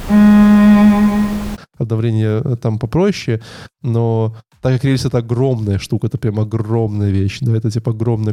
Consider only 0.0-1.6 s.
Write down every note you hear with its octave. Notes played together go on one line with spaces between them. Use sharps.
G#3